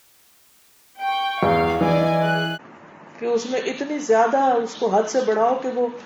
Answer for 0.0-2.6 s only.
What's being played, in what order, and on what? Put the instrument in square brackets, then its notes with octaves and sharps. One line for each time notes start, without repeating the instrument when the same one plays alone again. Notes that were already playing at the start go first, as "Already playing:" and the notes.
[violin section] G5 C#6
[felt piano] E2 [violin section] F5
[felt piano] E3 [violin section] D5 D#5 G#5
[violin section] G#4 F#6